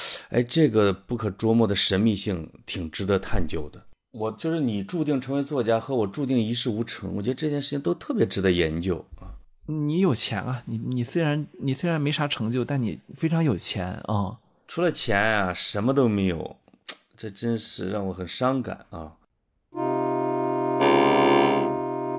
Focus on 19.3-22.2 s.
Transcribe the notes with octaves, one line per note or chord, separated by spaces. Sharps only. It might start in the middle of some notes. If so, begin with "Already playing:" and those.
C3 D#4 F4
C#2